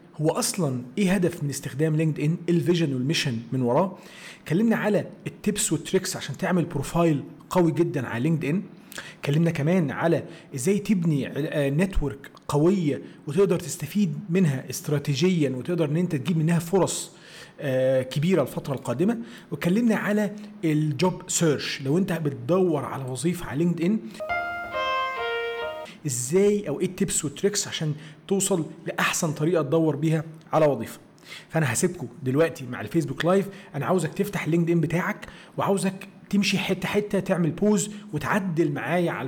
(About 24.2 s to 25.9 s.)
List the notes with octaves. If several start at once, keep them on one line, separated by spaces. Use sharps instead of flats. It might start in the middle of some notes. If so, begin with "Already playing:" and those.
Already playing: D#5
F5
F5
C5 D#5
A#4 F5
D#5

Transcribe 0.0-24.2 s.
هو أصلا إيه هدف من استخدام LinkedIn ال vision وال mission من وراه. اتكلمنا على ال tips وال tricks عشان تعمل profile قوي جدا على LinkedIn اتكلمنا كمان على إزاي تبني network قوية وتقدر تستفيد منها استراتيجيا وتقدر إن أنت تجيب منها فرص آه، كبيرة الفترة القادمة. واتكلمنا على ال job search. لو أنت بتدور على وظيفة على LinkedIn